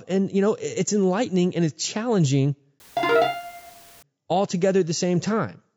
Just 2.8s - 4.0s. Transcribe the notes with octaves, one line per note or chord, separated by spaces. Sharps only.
F5
F4
A#4
E5
F5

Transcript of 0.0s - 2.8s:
And, you know, it's enlightening and it's challenging